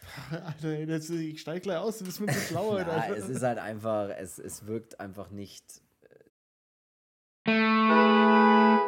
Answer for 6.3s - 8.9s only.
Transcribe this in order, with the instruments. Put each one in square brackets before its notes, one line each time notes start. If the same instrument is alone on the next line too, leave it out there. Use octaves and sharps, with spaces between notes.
[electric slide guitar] A3
[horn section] E4 G#4 B4